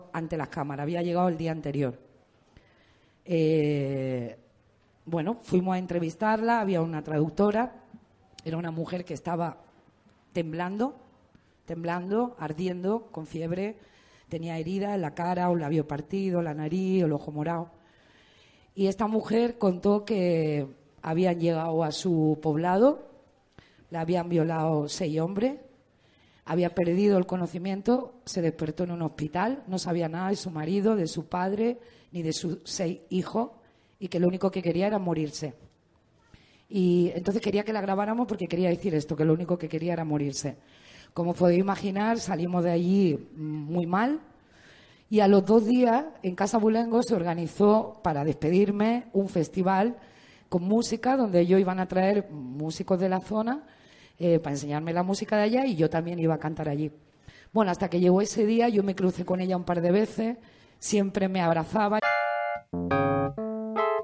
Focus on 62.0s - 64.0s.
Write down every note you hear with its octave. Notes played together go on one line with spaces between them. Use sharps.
D5 F5 G#5 F6 F#6 C7
F2
G#1 C#3 C#5 G5 D#6
A3
G#4 A4 E5 C6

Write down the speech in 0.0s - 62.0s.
ante las cámaras. Había llegado el día anterior. Eh, bueno, fuimos a entrevistarla, había una traductora, era una mujer que estaba temblando, temblando, ardiendo, con fiebre, tenía herida en la cara, un labio partido, la nariz, el ojo morado. Y esta mujer contó que habían llegado a su poblado, la habían violado seis hombres, había perdido el conocimiento, se despertó en un hospital, no sabía nada de su marido, de su padre, ni de sus seis hijos, y que lo único que quería era morirse. Y entonces quería que la grabáramos porque quería decir esto, que lo único que quería era morirse. Como podéis imaginar, salimos de allí muy mal. Y a los dos días, en Casa Bulengo, se organizó para despedirme un festival con música, donde ellos iban a traer músicos de la zona eh, para enseñarme la música de allá y yo también iba a cantar allí. Bueno, hasta que llegó ese día yo me crucé con ella un par de veces, siempre me abrazaba,